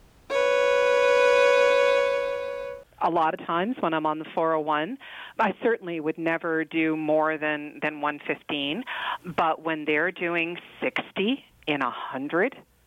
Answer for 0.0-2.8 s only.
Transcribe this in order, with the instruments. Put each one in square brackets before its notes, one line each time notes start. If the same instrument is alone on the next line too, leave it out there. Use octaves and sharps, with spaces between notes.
[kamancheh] B4 C#5